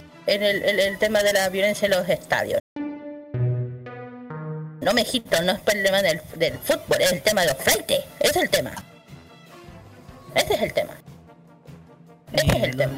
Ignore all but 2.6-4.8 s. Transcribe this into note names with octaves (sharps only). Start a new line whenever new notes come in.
D4
B2
B3
D#3